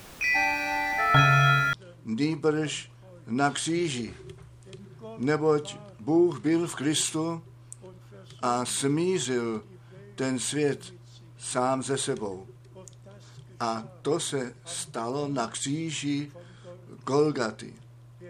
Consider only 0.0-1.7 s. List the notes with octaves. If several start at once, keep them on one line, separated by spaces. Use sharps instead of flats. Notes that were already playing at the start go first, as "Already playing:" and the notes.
B6 D7 D#7
D4 G5 A5
A4 E5 F5 A6
C#3 F6 G#6 D#7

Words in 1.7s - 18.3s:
nýbrž na kříži. Neboť Bůh byl v Kristu a smířil ten svět sám ze sebou. A to se stalo na kříži Golgaty.